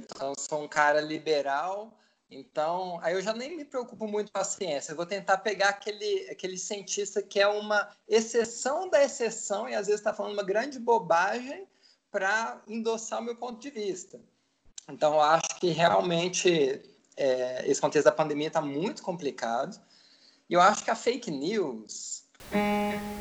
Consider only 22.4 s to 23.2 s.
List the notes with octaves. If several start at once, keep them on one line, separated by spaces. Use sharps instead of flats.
G#3